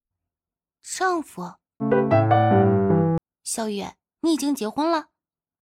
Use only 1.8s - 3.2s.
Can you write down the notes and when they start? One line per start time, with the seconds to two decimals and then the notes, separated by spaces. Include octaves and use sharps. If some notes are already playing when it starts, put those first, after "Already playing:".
Already playing: C#3 A3
1.91 G4 B4
2.11 A2 E5 G5
2.31 D5 F#5
2.51 G2
2.90 E3